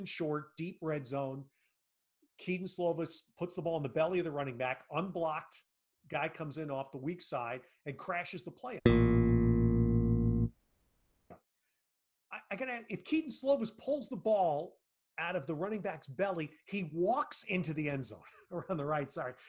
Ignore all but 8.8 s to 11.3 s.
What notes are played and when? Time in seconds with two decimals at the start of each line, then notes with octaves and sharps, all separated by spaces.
8.86 A1 A#2